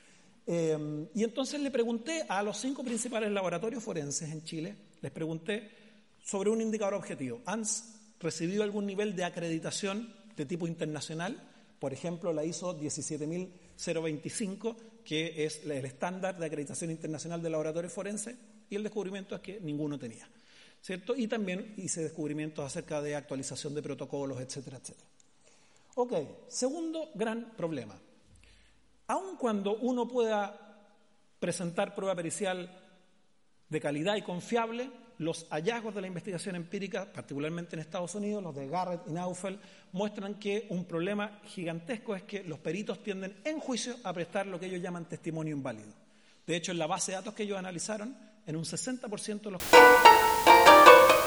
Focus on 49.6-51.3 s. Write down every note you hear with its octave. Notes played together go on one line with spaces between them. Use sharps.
B3 D4 A#4 B4
A4 A#5
F3 A#3 A#4
G3 C#4 D#4 D5
B4 C5 D5 C#6
D#5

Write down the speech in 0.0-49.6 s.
Eh, y entonces le pregunté a los cinco principales laboratorios forenses en Chile, les pregunté sobre un indicador objetivo. ¿Han recibido algún nivel de acreditación de tipo internacional? Por ejemplo, la ISO 17025, que es el estándar de acreditación internacional de laboratorios forenses, y el descubrimiento es que ninguno tenía. ¿Cierto? Y también hice descubrimientos acerca de actualización de protocolos, etcétera, etcétera. Ok, segundo gran problema. Aun cuando uno pueda presentar prueba pericial de calidad y confiable, los hallazgos de la investigación empírica, particularmente en Estados Unidos, los de Garrett y Naufel, muestran que un problema gigantesco es que los peritos tienden en juicio a prestar lo que ellos llaman testimonio inválido. De hecho, en la base de datos que ellos analizaron, en un 60% de los